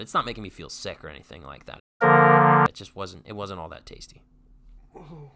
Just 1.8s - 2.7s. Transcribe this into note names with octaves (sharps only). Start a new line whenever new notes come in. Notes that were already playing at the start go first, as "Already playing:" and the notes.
D3 F3 A#3 A#4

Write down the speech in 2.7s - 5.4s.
It just wasn't it wasn't all that tasty.